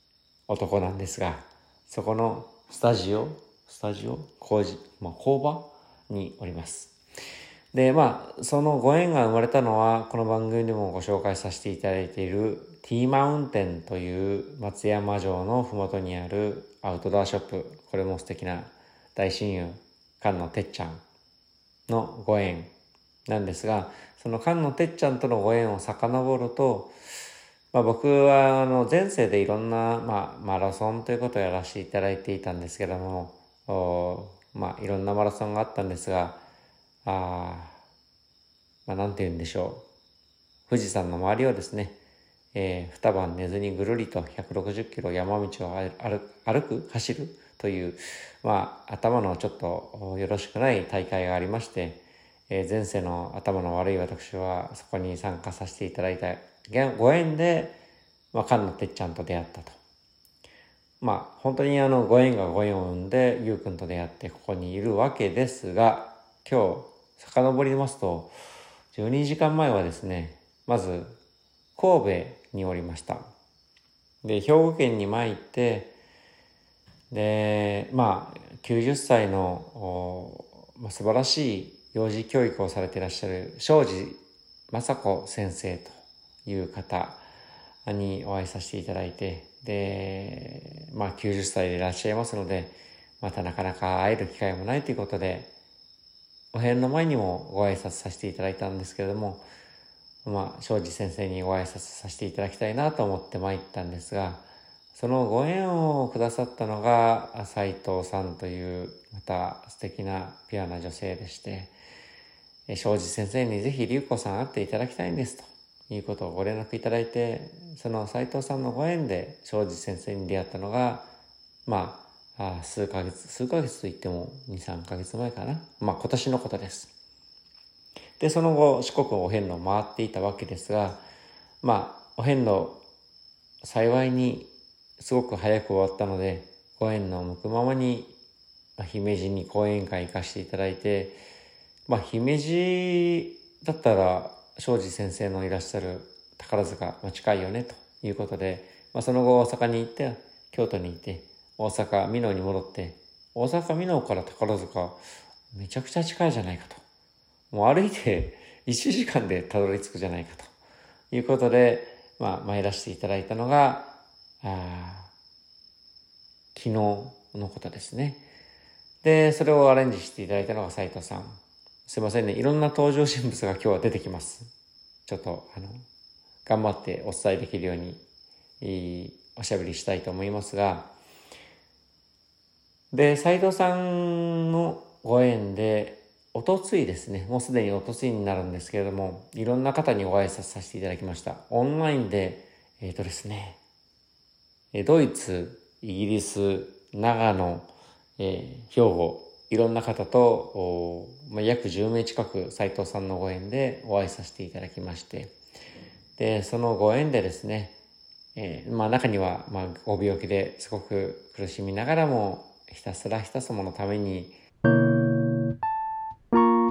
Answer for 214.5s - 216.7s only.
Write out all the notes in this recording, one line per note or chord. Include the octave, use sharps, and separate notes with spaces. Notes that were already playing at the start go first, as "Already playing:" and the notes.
B2 D3 A#3 E4 C#5 G6
A5
A#3 F4 A#5 C#6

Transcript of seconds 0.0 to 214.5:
男なんですが、そこのスタジオ、スタジオ工事、まあ工場におります。で、まあ、そのご縁が生まれたのは、この番組でもご紹介させていただいている T マウンテンという松山城のふもとにあるアウトドアショップ。これも素敵な大親友、菅野てっちゃんのご縁なんですが、その菅野てっちゃんとのご縁を遡ると、まあ僕はあの前世でいろんな、まあ、マラソンということをやらせていただいていたんですけども、まあいろんなマラソンがあったんですが、ああまあなんて言うんでしょう。富士山の周りをですね、えー、二晩寝ずにぐるりと160キロ山道を 歩く、走るという、まあ頭のちょっとよろしくない大会がありまして、えー前世の頭の悪い私はそこに参加させていただいたご縁で、まあ、菅野てっちゃんと出会ったと。まあ、本当にあの、ご縁がご縁を生んで、ゆうくんと出会ってここにいるわけですが、今日、遡りますと、12時間前はですね、まず、神戸におりました。で、兵庫県に参って、で、まあ、90歳の、まあ、素晴らしい幼児教育をされていらっしゃる、庄司雅子先生という方 にお会いさせていただいて、で、まあ90歳でいらっしゃいますので、またなかなか会える機会もないということで、お部屋の前にもご挨拶させていただいたんですけれども、まあ、庄司先生にご挨拶させていただきたいなと思って参ったんですが、そのご縁をくださったのが斉藤さんというまた素敵なピュアな女性でして、庄司先生にぜひ龍子さん会っていただきたいんですということをご連絡いただいて、その斉藤さんのご縁で庄司先生に出会ったのが、ま あ、数ヶ月、数ヶ月と言っても2、3ヶ月前かな。まあ今年のことです。で、その後四国お遍路を回っていたわけですが、まあ、お遍路、幸いにすごく早く終わったので、ご縁の向くままに、まあ、姫路に講演会行かせていただいて、まあ、姫路だったら、庄司先生のいらっしゃる宝塚、ま、近いよね、ということで、まあ、その後大阪に行って、京都に行って、大阪、美濃に戻って、大阪、美濃から宝塚、めちゃくちゃ近いじゃないかと。もう歩いて 1時間でたどり着くじゃないかと いうことで、まあ、参らせていただいたのが、あ昨日のことですね。で、それをアレンジしていただいたのが斉藤さん。すいませんね。いろんな登場人物が今日は出てきます。ちょっと、あの、頑張ってお伝えできるように、いいおしゃべりしたいと思いますが、で、斉藤さんのご縁で、おとついですね、もうすでにおとついになるんですけれども、いろんな方にご挨拶させていただきました。オンラインで、えっ、ー、とですね、ドイツ、イギリス、長野、えー、兵庫、いろんな方と、まあ、約10名近く斉藤さんのご縁でお会いさせていただきまして、で、そのご縁でですね、えー、まあ中には、まあご病気ですごく苦しみながらも、ひたすら人様のために